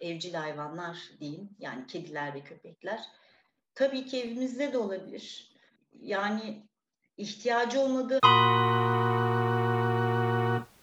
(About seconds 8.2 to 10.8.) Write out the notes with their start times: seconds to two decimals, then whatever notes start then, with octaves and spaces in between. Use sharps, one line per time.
8.23 A#2 F#4 B5 C6 D#6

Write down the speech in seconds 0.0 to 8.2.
evcil hayvanlar diyeyim, yani kediler ve köpekler. Tabii ki evimizde de olabilir. Yani ihtiyacı olmadığı